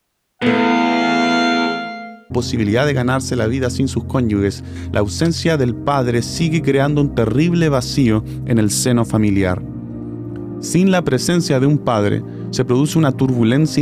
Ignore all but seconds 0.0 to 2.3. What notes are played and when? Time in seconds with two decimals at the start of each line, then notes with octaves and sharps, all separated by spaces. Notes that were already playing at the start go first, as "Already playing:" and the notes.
0.42 E2 A3 B3 F5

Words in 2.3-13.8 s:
posibilidad de ganarse la vida sin sus cónyuges. La ausencia del padre sigue creando un terrible vacío en el seno familiar. Sin la presencia de un padre, se produce una turbulencia